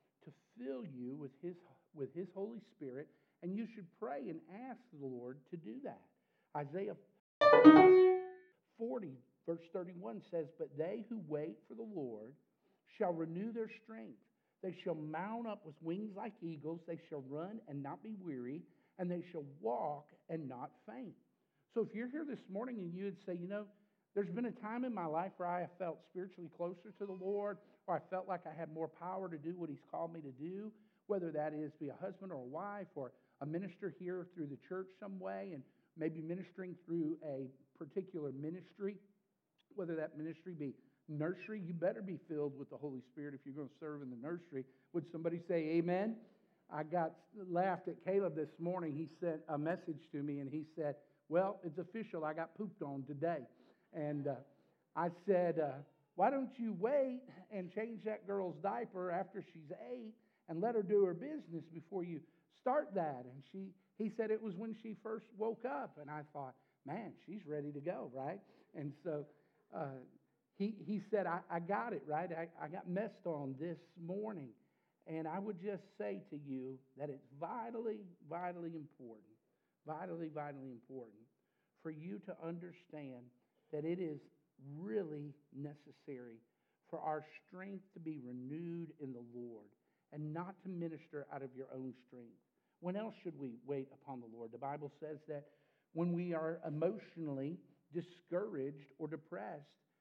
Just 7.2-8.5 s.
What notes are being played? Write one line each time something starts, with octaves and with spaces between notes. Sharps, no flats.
D5
B4
D#4
F#4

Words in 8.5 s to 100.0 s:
40, verse 31 says, But they who wait for the Lord shall renew their strength. They shall mount up with wings like eagles. They shall run and not be weary, and they shall walk and not faint. So if you're here this morning and you would say, you know, there's been a time in my life where I have felt spiritually closer to the Lord, or I felt like I had more power to do what He's called me to do, whether that is be a husband or a wife or a minister here through the church some way, and maybe ministering through a particular ministry, whether that ministry be nursery, you better be filled with the Holy Spirit if you're going to serve in the nursery. Would somebody say amen? I got laughed at Caleb this morning. He sent a message to me and he said, Well, it's official. I got pooped on today. And uh, I said, uh, Why don't you wait and change that girl's diaper after she's eight and let her do her business before you start that? And she, he said it was when she first woke up. And I thought, man, she's ready to go, right? And so uh, he, he said, I, I got it, right? I, I got messed on this morning. And I would just say to you that it's vitally, vitally important, vitally, vitally important for you to understand that it is really necessary for our strength to be renewed in the Lord and not to minister out of your own strength. When else should we wait upon the Lord? The Bible says that when we are emotionally discouraged or depressed,